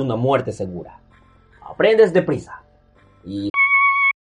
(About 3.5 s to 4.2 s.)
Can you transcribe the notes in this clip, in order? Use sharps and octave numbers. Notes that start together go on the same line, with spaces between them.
C#6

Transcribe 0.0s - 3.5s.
una muerte segura. Aprendes deprisa. Y